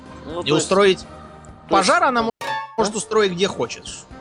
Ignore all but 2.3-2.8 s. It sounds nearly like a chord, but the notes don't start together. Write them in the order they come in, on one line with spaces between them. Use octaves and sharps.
A#5 C#5 A5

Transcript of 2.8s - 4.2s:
может устроить где хочешь